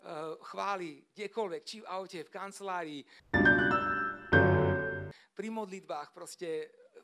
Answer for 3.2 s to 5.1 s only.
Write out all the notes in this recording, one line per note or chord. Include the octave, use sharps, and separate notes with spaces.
C#2 B2 G3 D4 A6
G6
F#6
E6
G1 F#2 D3 G3 G6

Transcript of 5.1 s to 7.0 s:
pri modlitbách. Proste